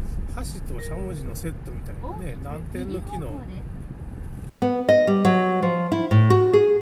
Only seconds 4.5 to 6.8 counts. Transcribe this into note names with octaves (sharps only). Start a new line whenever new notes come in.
B3
D#5
G3
F#3
F3
E4
A2
F#4
G#4